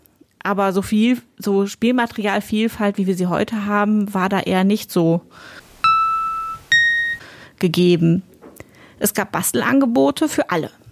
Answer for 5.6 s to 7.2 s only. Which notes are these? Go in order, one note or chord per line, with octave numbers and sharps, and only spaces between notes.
E6
A#6